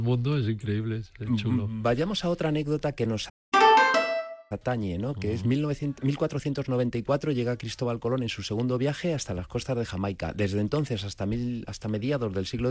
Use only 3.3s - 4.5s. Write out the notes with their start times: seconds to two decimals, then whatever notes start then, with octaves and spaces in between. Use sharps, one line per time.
3.54 G4
3.60 A4
3.77 C5
3.94 E5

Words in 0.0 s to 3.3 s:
el mundo, es increíble, es chulo. Vayamos a otra anécdota que nos